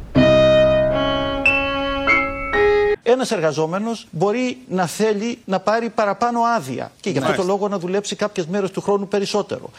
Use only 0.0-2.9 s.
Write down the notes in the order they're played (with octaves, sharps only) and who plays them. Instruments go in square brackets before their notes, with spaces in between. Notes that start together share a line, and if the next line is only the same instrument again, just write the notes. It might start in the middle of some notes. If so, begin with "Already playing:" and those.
[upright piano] C2 [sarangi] D#5
[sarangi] C#4
[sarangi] C#4 [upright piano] E7
[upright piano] E6 C7 C#7
[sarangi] G#4 [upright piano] A#6